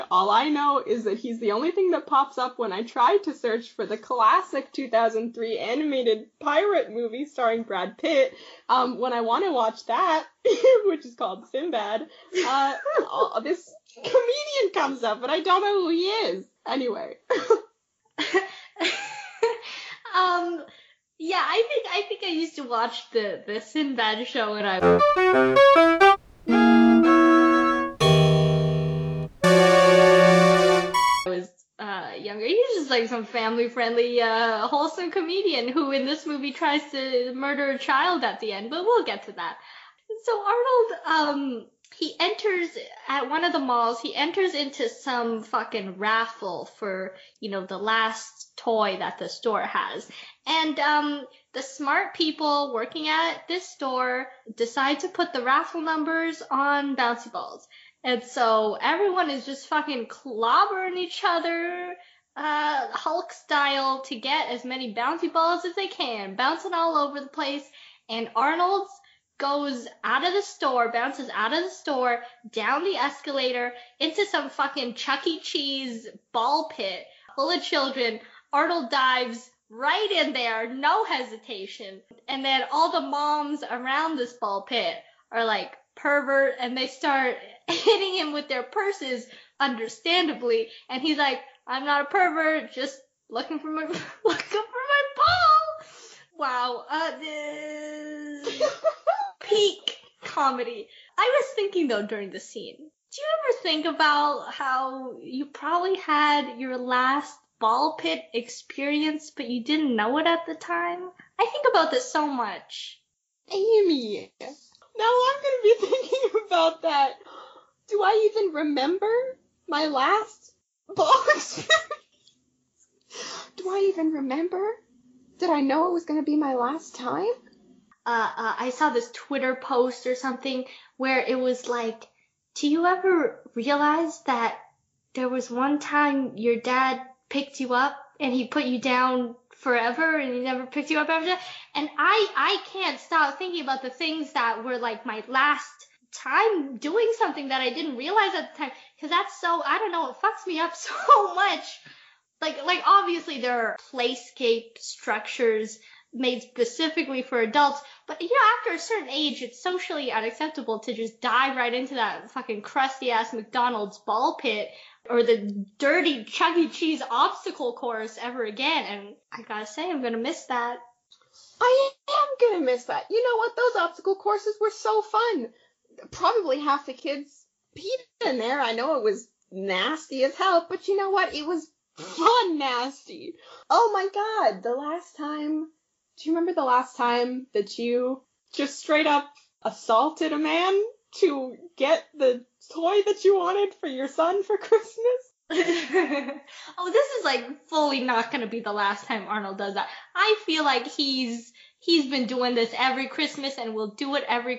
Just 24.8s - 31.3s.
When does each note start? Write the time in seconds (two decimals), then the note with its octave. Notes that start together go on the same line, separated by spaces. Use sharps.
24.82 F2
24.99 D5
25.16 F#4
25.34 C3
25.57 C#5
25.76 E4
26.01 G4
26.48 A#3 E4 G#4 F5
27.03 B3 C#5 E6
28.01 E2 D#3 E4 G4 C#6
29.44 F3 F#4 C#5 D5
30.94 B5 C#6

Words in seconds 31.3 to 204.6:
was uh, younger. He's just like some family friendly, uh, wholesome comedian who in this movie tries to murder a child at the end, but we'll get to that. So Arnold, um, he enters at one of the malls, he enters into some fucking raffle for, you know, the last toy that the store has. And, um, the smart people working at this store decide to put the raffle numbers on bouncy balls. And so everyone is just fucking clobbering each other, uh, Hulk style to get as many bouncy balls as they can, bouncing all over the place. And Arnold's goes out of the store, bounces out of the store, down the escalator, into some fucking Chuck E. Cheese ball pit full of children, Arnold dives right in there, no hesitation. And then all the moms around this ball pit are like pervert and they start hitting him with their purses, understandably. And he's like, I'm not a pervert, just looking for my, looking for my ball. Wow. Uh, this peak comedy. I was thinking though during the scene, do you ever think about how you probably had your last ball pit experience, but you didn't know it at the time? I think about this so much. Amy, now I'm gonna be thinking about that. Do I even remember my last ball experience? Do I even remember? Did I know it was gonna be my last time? Uh, uh, I saw this Twitter post or something where it was like, do you ever realize that there was one time your dad picked you up and he put you down forever and he never picked you up after that? And I, I can't stop thinking about the things that were like my last time doing something that I didn't realize at the time. Cause that's so, I don't know, it fucks me up so much. Like, like obviously there are playscape structures made specifically for adults, but you know, after a certain age, it's socially unacceptable to just dive right into that fucking crusty ass McDonald's ball pit or the dirty Chuck E. Cheese obstacle course ever again. And I gotta say, I'm gonna miss that. I am gonna miss that. You know what? Those obstacle courses were so fun. Probably half the kids peed in there. I know it was nasty as hell, but you know what? It was fun nasty. Oh my god, the last time, do you remember the last time that you just straight up assaulted a man to get the toy that you wanted for your son for Christmas? oh, this is like fully not gonna be the last time Arnold does that. I feel like he's he's been doing this every Christmas and will do it every